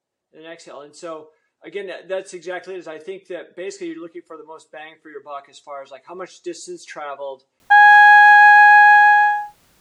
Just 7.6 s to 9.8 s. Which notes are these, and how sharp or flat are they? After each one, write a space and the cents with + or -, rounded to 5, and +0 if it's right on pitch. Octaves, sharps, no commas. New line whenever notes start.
G#5 +0